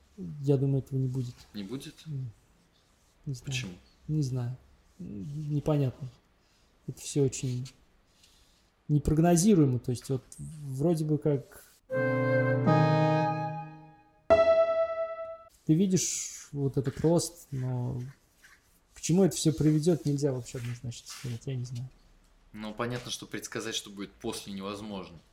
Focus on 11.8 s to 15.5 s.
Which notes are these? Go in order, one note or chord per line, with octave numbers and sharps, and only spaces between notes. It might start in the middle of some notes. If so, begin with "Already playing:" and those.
B2 D3 C4 C5
D#3 D#4 G#5
E5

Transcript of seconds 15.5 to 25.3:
ты видишь вот этот рост, но к чему это все приведет, нельзя вообще однозначно сказать, я не знаю. Ну, понятно, что предсказать, что будет после, невозможно.